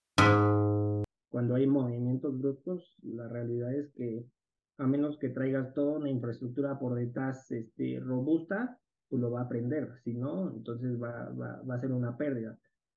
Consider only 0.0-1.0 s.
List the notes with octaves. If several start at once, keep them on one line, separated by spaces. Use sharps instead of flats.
G#2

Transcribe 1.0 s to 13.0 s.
cuando hay movimientos bruscos, la realidad es que a menos que traigas toda una infraestructura por detrás este, robusta, pues lo va a aprender. Si no, entonces va, va, va a ser una pérdida.